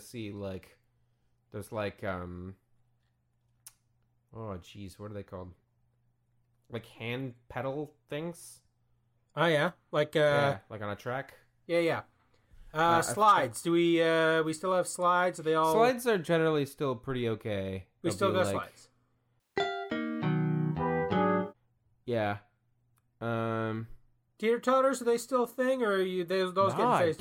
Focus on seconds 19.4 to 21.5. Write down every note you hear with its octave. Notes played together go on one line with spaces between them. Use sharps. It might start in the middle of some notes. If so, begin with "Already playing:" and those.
G4 F5
A#3 D#4
B2 D#3 F#3
E2 G4 B4
G#2 F#3 D4 G#4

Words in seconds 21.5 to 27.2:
Yeah. Um Teeter totters, are they still a thing or are you they, those nah, getting phased